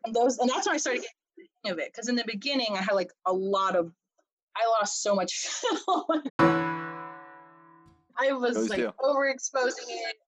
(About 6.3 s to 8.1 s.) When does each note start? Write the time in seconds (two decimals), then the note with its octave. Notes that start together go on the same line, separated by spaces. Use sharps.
6.39 D3 E3 B4 C#5 D6 E6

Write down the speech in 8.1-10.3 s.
I was like do. overexposing it.